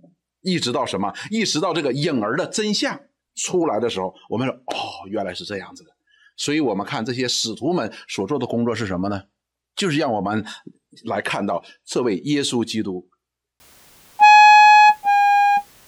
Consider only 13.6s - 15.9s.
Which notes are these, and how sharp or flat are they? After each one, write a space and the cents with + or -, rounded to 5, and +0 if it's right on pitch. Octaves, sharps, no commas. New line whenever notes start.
G#5 +25
G#5 -40